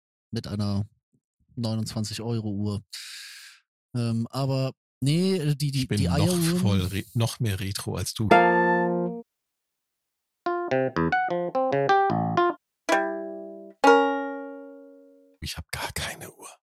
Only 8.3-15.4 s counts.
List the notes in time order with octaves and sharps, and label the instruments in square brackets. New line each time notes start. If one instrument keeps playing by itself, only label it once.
[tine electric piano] F3 [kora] A#3 F5 [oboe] A5
[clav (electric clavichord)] F4
C3
E2
F#5
F3
C4
C#3
G4
A1
F4
[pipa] G3 E4
C#4 A#4